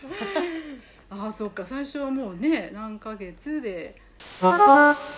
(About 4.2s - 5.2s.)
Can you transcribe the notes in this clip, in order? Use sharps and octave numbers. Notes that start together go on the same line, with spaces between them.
F#3
F4
G#4
C#4
D4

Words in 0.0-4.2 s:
ああそっか。最初はもうね何ヶ月で